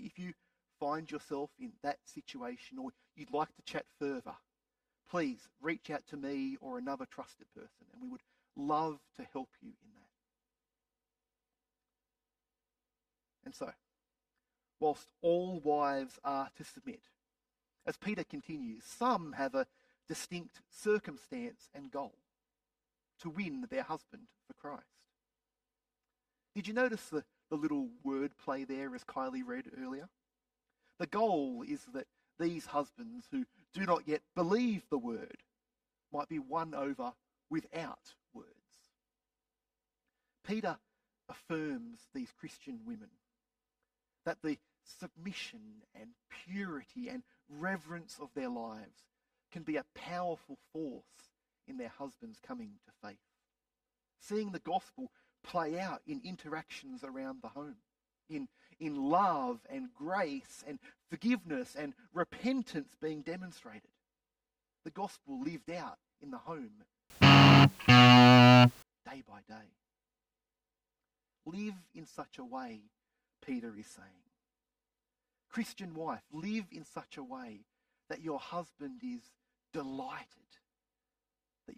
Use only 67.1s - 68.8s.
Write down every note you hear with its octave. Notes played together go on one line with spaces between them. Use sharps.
G2 C#3
B2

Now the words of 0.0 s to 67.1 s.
if you find yourself in that situation or you'd like to chat further, please reach out to me or another trusted person, and we would love to help you in that. And so, whilst all wives are to submit, as Peter continues, some have a distinct circumstance and goal to win their husband for Christ. Did you notice the, the little word play there as Kylie read earlier? The goal is that these husbands who do not yet believe the word might be won over without words. Peter affirms these Christian women that the submission and purity and reverence of their lives can be a powerful force in their husbands coming to faith. Seeing the gospel play out in interactions around the home, in, in love and grace and forgiveness and repentance being demonstrated. The gospel lived out in the home